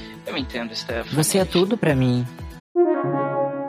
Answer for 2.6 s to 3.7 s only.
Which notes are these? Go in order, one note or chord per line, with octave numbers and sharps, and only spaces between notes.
F4
D#4
C#4
C#3
C#4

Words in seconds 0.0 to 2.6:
Eu entendo, Stephanie. Você é tudo para mim.